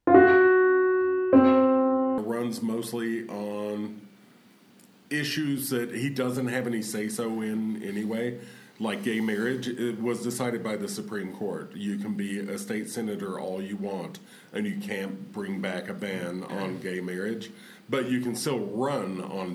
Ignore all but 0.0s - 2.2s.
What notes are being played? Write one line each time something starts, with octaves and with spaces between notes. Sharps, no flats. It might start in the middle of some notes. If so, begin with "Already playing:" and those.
F4
F#4
C4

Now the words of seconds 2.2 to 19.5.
runs mostly on issues that he doesn't have any say so in anyway. Like gay marriage, it was decided by the Supreme Court. You can be a state senator all you want, and you can't bring back a ban on gay marriage, but you can still run on